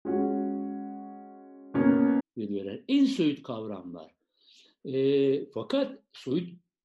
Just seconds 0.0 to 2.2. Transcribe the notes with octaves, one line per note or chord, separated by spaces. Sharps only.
G#3 C#4 F#4
B2 A#3 C#4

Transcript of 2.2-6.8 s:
veriyorlar. En soyut kavramlar. E, fakat soyut